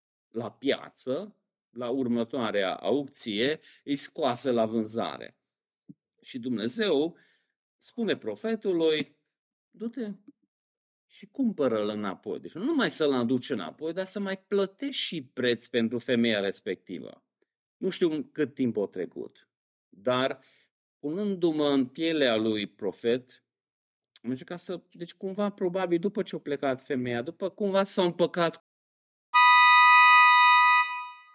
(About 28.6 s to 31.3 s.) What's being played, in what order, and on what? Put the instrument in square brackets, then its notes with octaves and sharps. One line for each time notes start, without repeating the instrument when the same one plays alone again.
[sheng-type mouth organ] B5 D#6